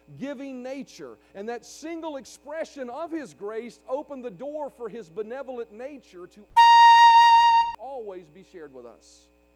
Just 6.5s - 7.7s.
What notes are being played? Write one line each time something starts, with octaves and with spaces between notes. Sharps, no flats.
A#5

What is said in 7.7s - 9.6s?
always be shared with us.